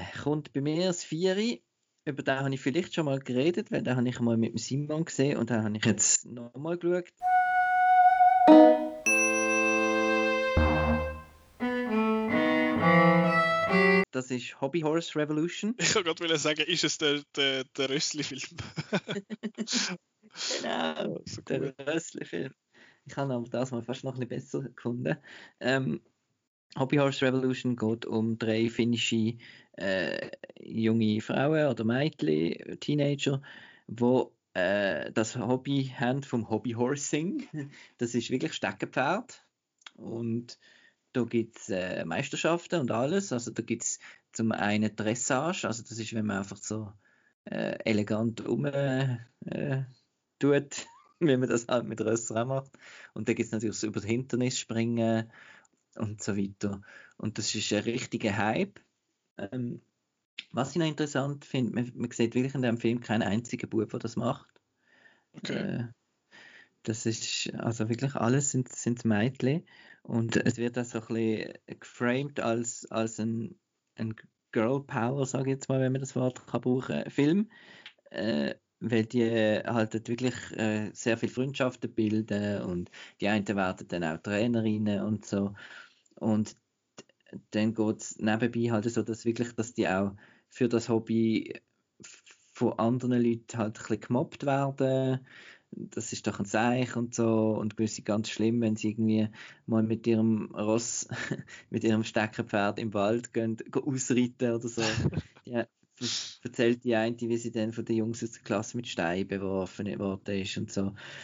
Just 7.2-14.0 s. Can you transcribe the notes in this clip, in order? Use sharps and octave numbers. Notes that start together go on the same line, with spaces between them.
F#5
B3 D#4
A2 C5 E7
D#2
B3
A3
D#3 B3
E3 F3
E5
F#3 G4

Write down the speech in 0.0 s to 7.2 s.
kommt bei mir das Vieri. Über den habe ich vielleicht schon mal geredet, weil den habe ich mal mit dem Simon gesehen und den habe ich jetzt nochmal geschaut.